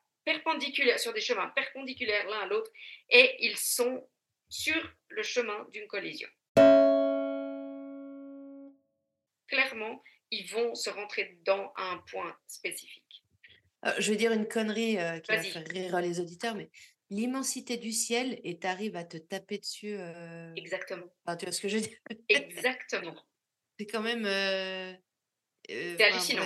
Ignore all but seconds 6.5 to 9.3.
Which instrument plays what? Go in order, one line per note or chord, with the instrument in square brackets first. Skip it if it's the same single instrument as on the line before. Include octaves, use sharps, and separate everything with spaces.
[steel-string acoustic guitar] C#4 [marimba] E5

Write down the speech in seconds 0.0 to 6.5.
perpendiculaire, sur des chemins perpendiculaires l'un à l'autre, et ils sont sur le chemin d'une collision.